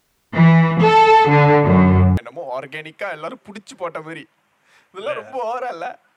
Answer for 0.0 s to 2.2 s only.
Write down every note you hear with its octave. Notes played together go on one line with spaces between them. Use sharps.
E3
A4
D3
F#2